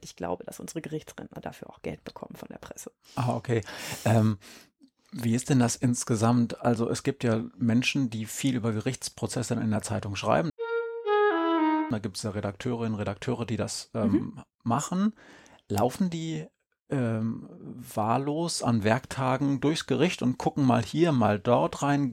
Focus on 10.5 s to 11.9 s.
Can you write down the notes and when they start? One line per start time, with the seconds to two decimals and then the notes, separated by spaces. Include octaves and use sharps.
10.59 A#4
11.05 G#4
11.31 E4
11.58 D#4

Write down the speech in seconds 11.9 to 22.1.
Da gibt es ja Redakteurinnen, Redakteure, die das ähm, mhm. machen. Laufen die ähm, wahllos an Werktagen durchs Gericht und gucken mal hier, mal dort rein.